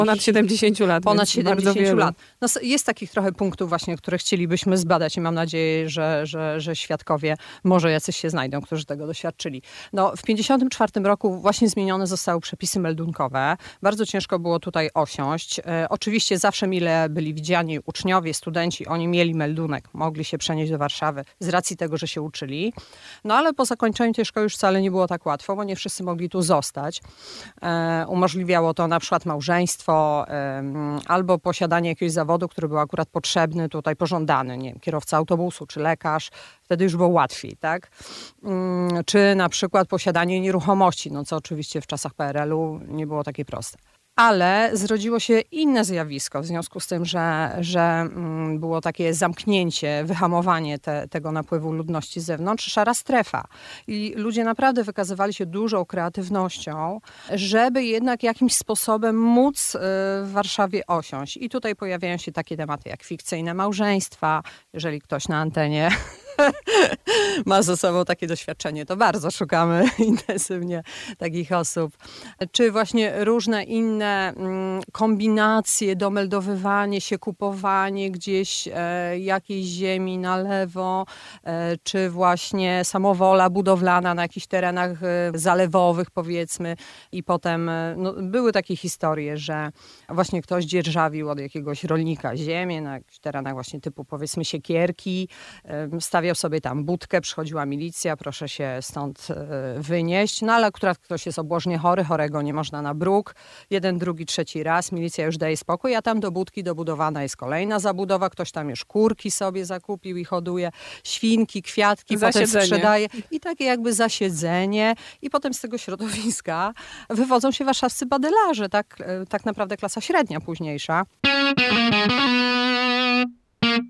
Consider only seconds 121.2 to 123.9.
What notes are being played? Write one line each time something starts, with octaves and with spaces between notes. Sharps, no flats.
C#4
B3
G#3
A#3
G#3
B3
C#4
B3
A#3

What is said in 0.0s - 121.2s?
Ponad 70 lat. Ponad więc bardzo 70 wielu. lat. No, jest takich trochę punktów właśnie, które chcielibyśmy zbadać i mam nadzieję, że, że, że świadkowie może jacyś się znajdą, którzy tego doświadczyli. No, w 54 roku właśnie zmienione zostały przepisy meldunkowe. Bardzo ciężko było tutaj osiąść. E, oczywiście zawsze mile byli widziani uczniowie, studenci, oni mieli meldunek, mogli się przenieść do Warszawy z racji tego, że się uczyli. No ale po zakończeniu tej szkoły już wcale nie było tak łatwo, bo nie wszyscy mogli tu zostać. E, umożliwiało to na przykład małżeństwo albo posiadanie jakiegoś zawodu, który był akurat potrzebny, tutaj pożądany, nie wiem, kierowca autobusu czy lekarz. Wtedy już było łatwiej, tak? Mm, Czy na przykład posiadanie nieruchomości, no co oczywiście w czasach PRL-u nie było takie proste. Ale zrodziło się inne zjawisko w związku z tym, że, że mm, było takie zamknięcie, wyhamowanie te, tego napływu ludności z zewnątrz, szara strefa. I ludzie naprawdę wykazywali się dużą kreatywnością, żeby jednak jakimś sposobem móc y, w Warszawie osiąść. I tutaj pojawiają się takie tematy jak fikcyjne małżeństwa, jeżeli ktoś na antenie ma ze sobą takie doświadczenie, to bardzo szukamy intensywnie takich osób. Czy właśnie różne inne mm, kombinacje, domeldowywanie się, kupowanie gdzieś e, jakiejś ziemi na lewo, e, czy właśnie samowola budowlana na jakichś terenach e, zalewowych powiedzmy i potem no, były takie historie, że właśnie ktoś dzierżawił od jakiegoś rolnika ziemię na jakichś terenach właśnie typu powiedzmy siekierki, em, stawiał sobie tam budkę, przychodziła milicja, proszę się stąd e, wynieść, no ale akurat ktoś jest obłożnie chory, chorego nie można na bruk, jeden, drugi, trzeci raz, milicja już daje spokój, a tam do budki dobudowana jest kolejna zabudowa, ktoś tam już kurki sobie zakupił i hoduje, świnki, kwiatki, potem Zasiedzenie. sprzedaje. I takie jakby zasiedzenie. I potem z tego środowiska wywodzą się warszawscy badylarze, tak, e, tak naprawdę klasa średnia późniejsza,